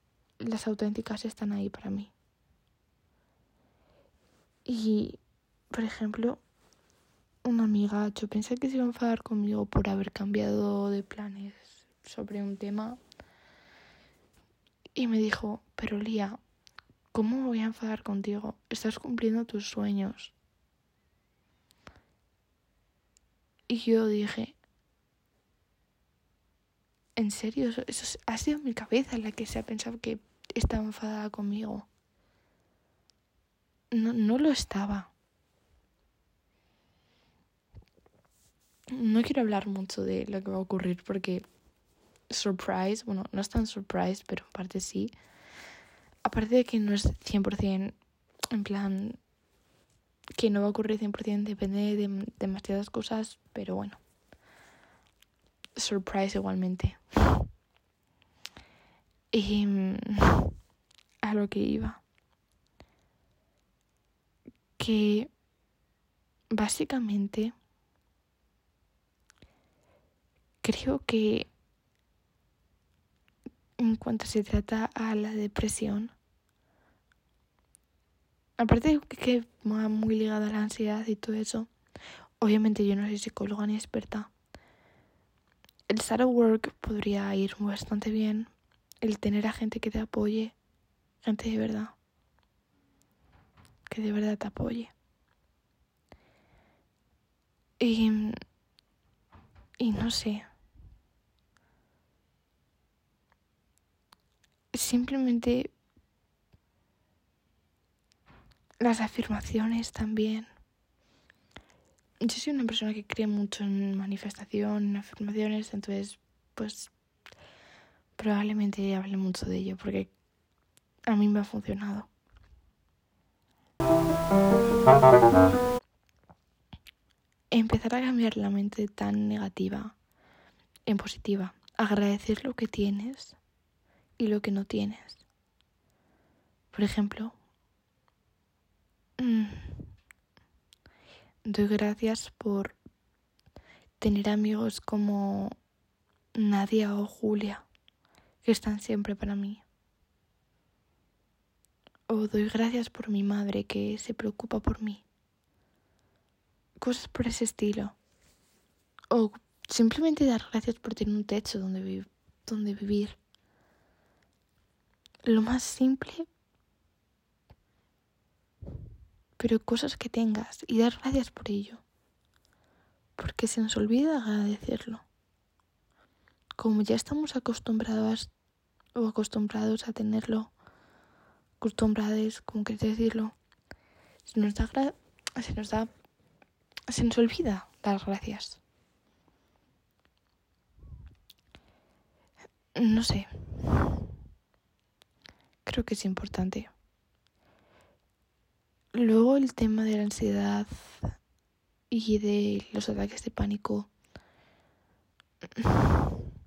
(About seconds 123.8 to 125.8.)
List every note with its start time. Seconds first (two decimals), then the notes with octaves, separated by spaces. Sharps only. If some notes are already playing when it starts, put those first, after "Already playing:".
Already playing: C3 E4
123.89 E3
124.10 E4
124.31 G3
124.51 A#3
124.71 A#3
124.87 C3
124.92 C#3 A#3
125.02 C3
125.11 B2 A#3
125.22 A#2
125.32 F#2 B3
125.53 B3